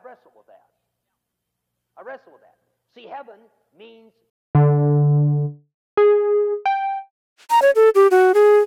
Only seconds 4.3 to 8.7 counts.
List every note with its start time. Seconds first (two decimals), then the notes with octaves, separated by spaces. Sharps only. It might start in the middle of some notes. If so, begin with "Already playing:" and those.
4.55 D3
5.97 G#4
6.66 G5
7.51 A#5
7.62 C#5
7.76 A4
7.95 G4
8.11 F#4
8.34 G#4